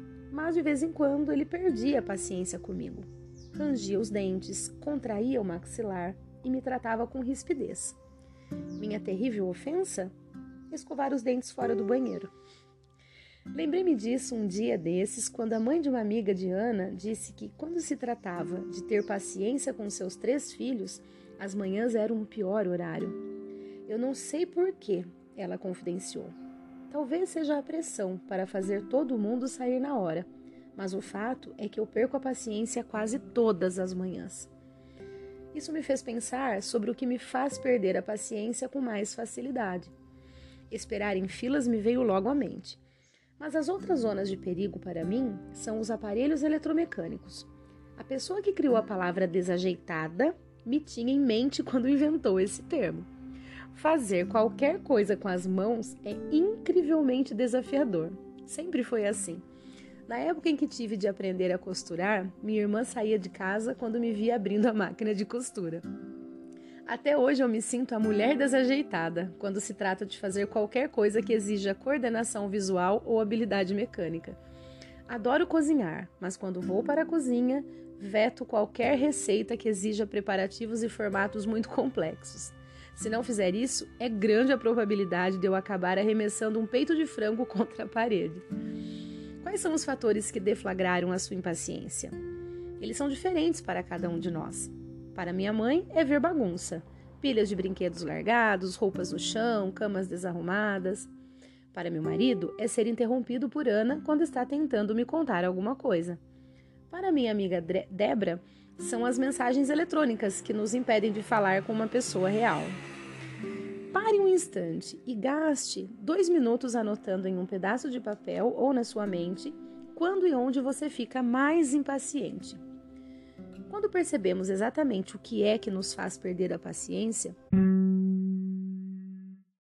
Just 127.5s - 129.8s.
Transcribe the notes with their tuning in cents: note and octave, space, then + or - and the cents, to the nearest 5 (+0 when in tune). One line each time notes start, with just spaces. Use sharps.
F#3 +40